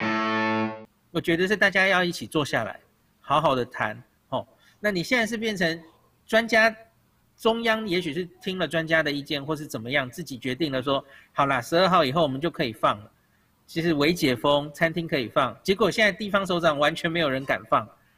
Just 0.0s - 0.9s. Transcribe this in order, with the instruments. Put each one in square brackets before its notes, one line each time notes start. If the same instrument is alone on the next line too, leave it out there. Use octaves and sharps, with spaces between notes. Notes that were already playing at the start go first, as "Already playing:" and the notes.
[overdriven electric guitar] A2 A4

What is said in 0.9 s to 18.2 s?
我觉得是大家要一起坐下来，好好的谈。哦，那你现在是变成专家，中央也许是听了专家的意见，或是怎么样，自己决定了说，好啦，十二号以后我们就可以放了。其实微解封，餐厅可以放，结果现在地方首长完全没有人敢放。